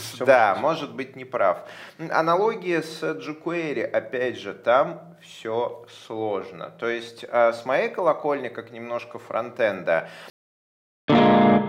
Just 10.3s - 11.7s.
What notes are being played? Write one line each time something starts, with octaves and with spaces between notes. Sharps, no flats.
A#2 D3 G#3 A#3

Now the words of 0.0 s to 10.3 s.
да, может быть не прав. Аналогия с jQuery, опять же, там все сложно. То есть а, с моей колокольни, как немножко фронтенда,